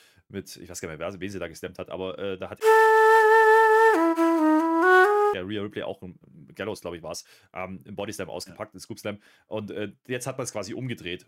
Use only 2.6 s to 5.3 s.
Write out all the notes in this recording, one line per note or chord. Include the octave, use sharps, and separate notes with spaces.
A4
E4
E4
D#4
E4
F#4
G#4